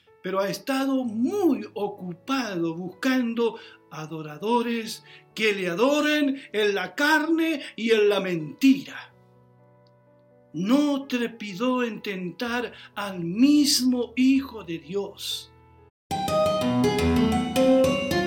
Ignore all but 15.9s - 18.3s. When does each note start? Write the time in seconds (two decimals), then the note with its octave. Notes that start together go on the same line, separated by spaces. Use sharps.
16.11 G5
16.28 D#5
16.46 D#5
16.61 B2
16.84 G#4
16.98 E2
17.16 A3
17.32 F#5
17.56 C4
17.84 C#5
18.11 F4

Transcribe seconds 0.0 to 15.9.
pero ha estado muy ocupado buscando adoradores que le adoren en la carne y en la mentira. No trepidó en tentar al mismo Hijo de Dios